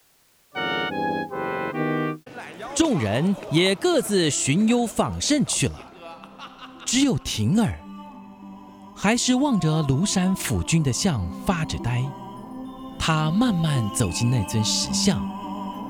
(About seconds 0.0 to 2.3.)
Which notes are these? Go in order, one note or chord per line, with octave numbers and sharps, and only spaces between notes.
G#1 F2 C#3 A#4 D5 F#5
E2 G2 C4 G#5
F#1 E2 G4 A4 B4 C5
D#3 B3 E4 F#4 G4